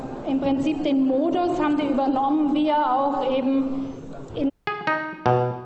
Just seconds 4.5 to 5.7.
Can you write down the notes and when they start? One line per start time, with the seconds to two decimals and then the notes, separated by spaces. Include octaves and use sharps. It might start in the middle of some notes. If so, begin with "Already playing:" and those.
4.67 G#4
4.87 D#4
5.26 B2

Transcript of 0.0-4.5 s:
im Prinzip den Modus, haben wir übernommen, wie er auch eben in